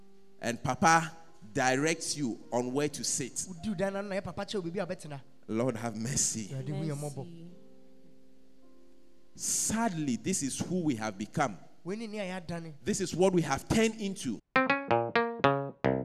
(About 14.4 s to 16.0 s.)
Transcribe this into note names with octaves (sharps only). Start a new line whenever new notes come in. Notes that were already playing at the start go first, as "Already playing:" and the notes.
C4
C#4
A#2
A#3
C#3
C2